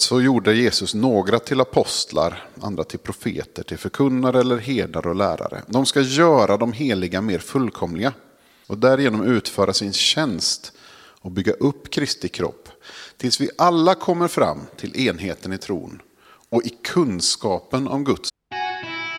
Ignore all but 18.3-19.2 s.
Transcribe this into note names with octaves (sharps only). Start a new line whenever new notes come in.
F#4 G#5
E4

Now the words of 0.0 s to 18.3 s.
så gjorde Jesus några till apostlar, andra till profeter, till förkunnare eller herdar och lärare. De ska göra de heliga mer fullkomliga och därigenom utföra sin tjänst och bygga upp Kristi kropp tills vi alla kommer fram till enheten i tron och i kunskapen om Guds